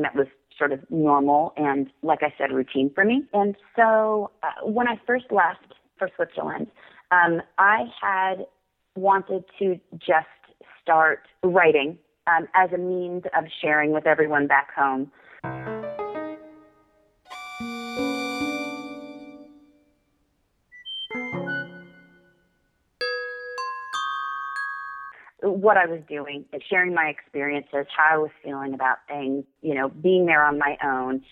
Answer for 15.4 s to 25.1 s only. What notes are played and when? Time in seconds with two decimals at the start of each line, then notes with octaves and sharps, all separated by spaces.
15.44 C2
15.66 A3
15.83 D5
15.99 G#4
16.15 D#4
17.27 F#5 D6
17.60 A#3
17.97 C#4 B4
18.41 D4
20.72 B6
20.85 G7
21.11 B3 A4 C7
21.33 C#3 F3 C#4
21.47 F#6
23.01 B4 G#6
23.58 C6
23.93 C#6 D#6 G6
24.56 G#6